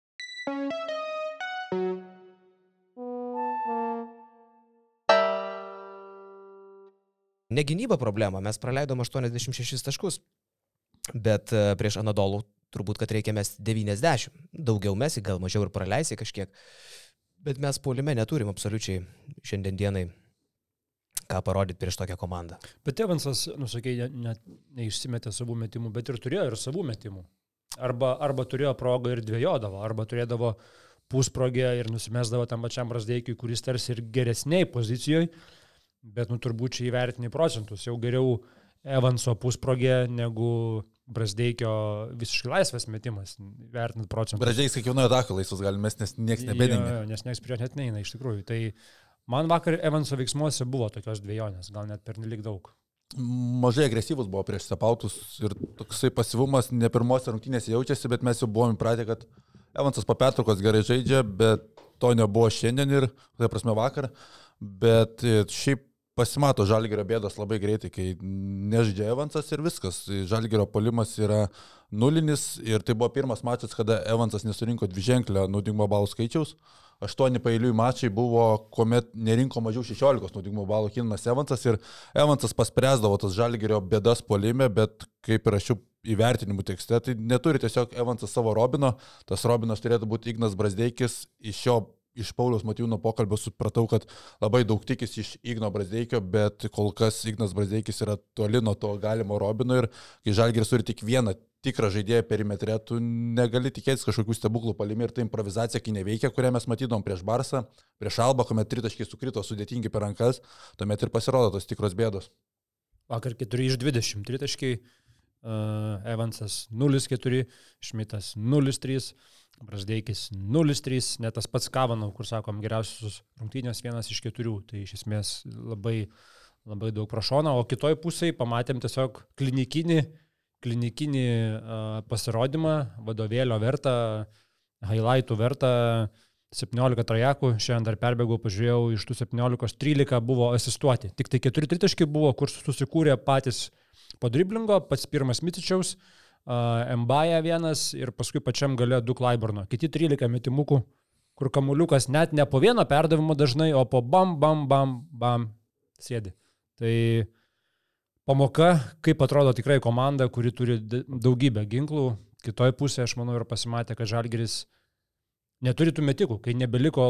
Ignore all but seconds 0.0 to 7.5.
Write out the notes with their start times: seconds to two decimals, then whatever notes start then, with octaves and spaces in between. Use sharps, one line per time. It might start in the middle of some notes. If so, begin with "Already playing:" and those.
0.20 B6
0.47 C#4
0.70 E5
0.88 D#5
1.40 F#5
1.72 F#3
2.98 B3
3.34 A5
3.66 A#3
5.09 G3 A#4 E5 G5 A5